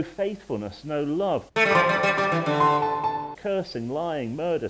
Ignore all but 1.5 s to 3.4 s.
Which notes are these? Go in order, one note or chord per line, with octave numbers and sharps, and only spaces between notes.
A3
G3
D6
F3 C6
G3
D6
G3
G3 D6
E3
D3
C6
A5
A5